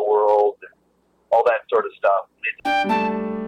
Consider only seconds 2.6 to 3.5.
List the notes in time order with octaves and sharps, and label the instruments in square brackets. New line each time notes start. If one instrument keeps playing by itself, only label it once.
[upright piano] D4 [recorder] G5
[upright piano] G3
[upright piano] A3 [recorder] A5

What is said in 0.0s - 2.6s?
the World and all that sort of stuff. It